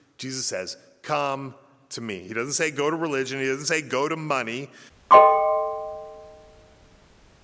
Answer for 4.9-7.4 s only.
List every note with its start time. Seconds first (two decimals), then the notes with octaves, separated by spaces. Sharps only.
5.11 A4 D#5 G5 C6 D6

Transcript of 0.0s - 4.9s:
Jesus says, Come to me. He doesn't say go to religion. He doesn't say go to money.